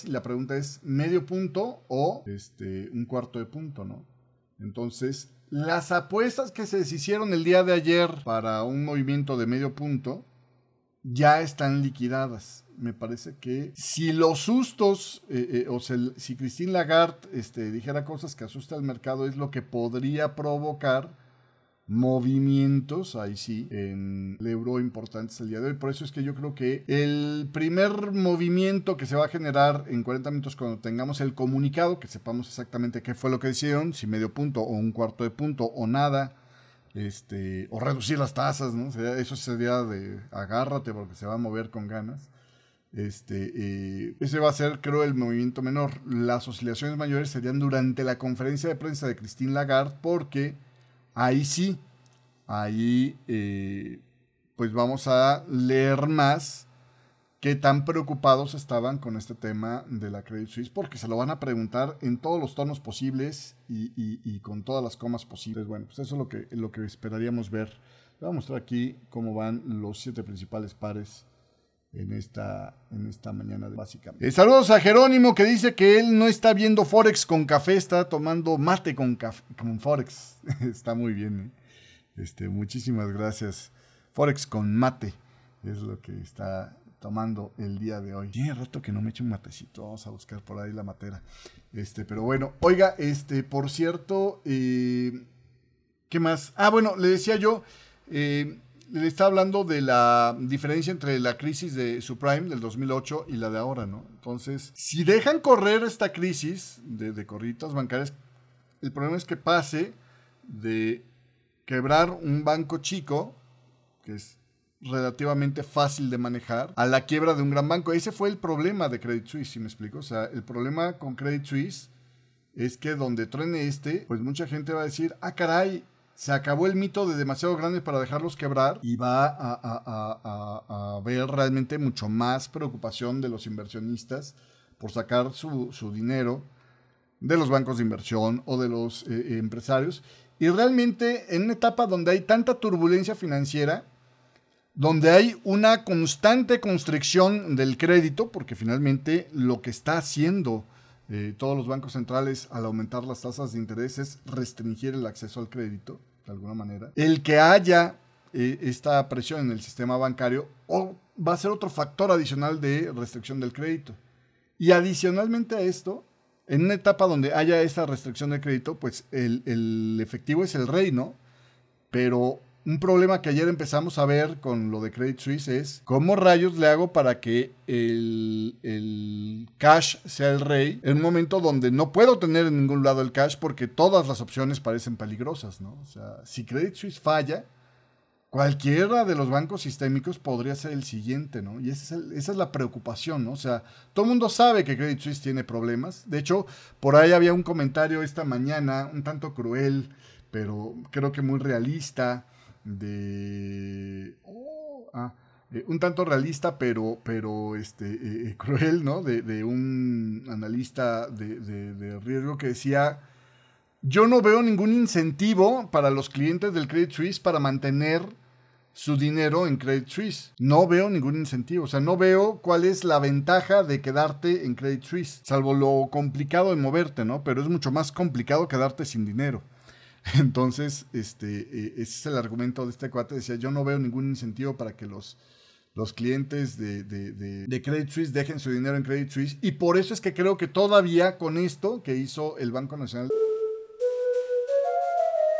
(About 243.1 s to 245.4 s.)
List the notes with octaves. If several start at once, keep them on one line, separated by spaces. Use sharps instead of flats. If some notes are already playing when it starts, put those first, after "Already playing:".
Already playing: A4
B4
B4
C#5
F5
F5
E5
D#5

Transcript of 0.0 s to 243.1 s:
Y la pregunta es, ¿medio punto o este, un cuarto de punto, no? Entonces, las apuestas que se deshicieron el día de ayer para un movimiento de medio punto ya están liquidadas. Me parece que si los sustos, eh, eh, o si Christine Lagarde este, dijera cosas que asustan al mercado, es lo que podría provocar movimientos, ahí sí, en el euro importantes el día de hoy. Por eso es que yo creo que el primer movimiento que se va a generar en 40 minutos cuando tengamos el comunicado, que sepamos exactamente qué fue lo que hicieron, si medio punto o un cuarto de punto o nada, este, o reducir las tasas, ¿no? eso sería de agárrate porque se va a mover con ganas. Este, eh, ese va a ser, creo, el movimiento menor. Las oscilaciones mayores serían durante la conferencia de prensa de Christine Lagarde, porque ahí sí, ahí eh, pues vamos a leer más qué tan preocupados estaban con este tema de la Credit Suisse, porque se lo van a preguntar en todos los tonos posibles y, con todas las comas posibles. Bueno, pues eso es lo que, lo que esperaríamos ver. voy a mostrar aquí cómo van los siete principales pares en esta, en esta mañana básicamente. Eh, saludos a Jerónimo que dice que él no está viendo Forex con café, está tomando mate con, con Forex. está muy bien. ¿eh? Este, muchísimas gracias. Forex con mate es lo que está tomando el día de hoy. Tiene rato que no me echo un matecito. Vamos a buscar por ahí la matera. Este, pero bueno, oiga, este, por cierto, eh, ¿qué más? Ah, bueno, le decía yo, eh, le está hablando de la diferencia entre la crisis de subprime del 2008 y la de ahora, ¿no? Entonces, si dejan correr esta crisis de, de corritas bancarias, el problema es que pase de quebrar un banco chico, que es relativamente fácil de manejar, a la quiebra de un gran banco. Ese fue el problema de Credit Suisse, si me explico. O sea, el problema con Credit Suisse es que donde truene este, pues mucha gente va a decir, ah, caray, se acabó el mito de demasiado grande para dejarlos quebrar y va a, haber realmente mucho más preocupación de los inversionistas por sacar su, dinero de los bancos de inversión o de los eh, eh, empresarios. Y realmente en una etapa donde hay tanta turbulencia financiera, donde hay una constante constricción del crédito, porque finalmente lo que está haciendo eh, todos los bancos centrales al aumentar las tasas de interés es restringir el acceso al crédito de alguna manera, el que haya eh, esta presión en el sistema bancario o va a ser otro factor adicional de restricción del crédito. Y adicionalmente a esto, en una etapa donde haya esta restricción del crédito, pues el, efectivo es el rey, ¿no? Pero un problema que ayer empezamos a ver con lo de Credit Suisse es cómo rayos le hago para que el, el, cash sea el rey en un momento donde no puedo tener en ningún lado el cash porque todas las opciones parecen peligrosas, ¿no? O sea, si Credit Suisse falla, cualquiera de los bancos sistémicos podría ser el siguiente, ¿no? Y esa es, la preocupación, ¿no? O sea, todo el mundo sabe que Credit Suisse tiene problemas. De hecho, por ahí había un comentario esta mañana, un tanto cruel, pero creo que muy realista, de... Oh, ah, eh, un tanto realista, pero, pero este, eh, eh, cruel, ¿no? De, un analista de, de, riesgo que decía, yo no veo ningún incentivo para los clientes del Credit Suisse para mantener su dinero en Credit Suisse. No veo ningún incentivo, o sea, no veo cuál es la ventaja de quedarte en Credit Suisse, salvo lo complicado de moverte, ¿no? Pero es mucho más complicado quedarte sin dinero. Entonces, este, eh, ese es el argumento de este cuate. Decía, yo no veo ningún incentivo para que los, los clientes de, de, Credit Suisse dejen su dinero en Credit Suisse. Y por eso es que creo que todavía con esto que hizo el Banco Nacional